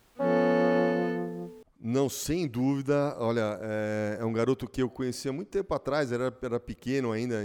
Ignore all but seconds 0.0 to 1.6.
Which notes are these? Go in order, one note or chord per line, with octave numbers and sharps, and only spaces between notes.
F3 B3 C#4 A4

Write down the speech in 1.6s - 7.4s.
Não, sem dúvida. Olha, é, é um garoto que eu conhecia muito tempo atrás, era, era pequeno ainda,